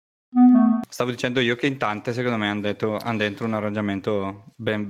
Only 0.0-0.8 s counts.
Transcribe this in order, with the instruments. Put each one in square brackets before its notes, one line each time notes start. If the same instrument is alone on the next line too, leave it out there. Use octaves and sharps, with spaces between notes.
[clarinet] B3
A3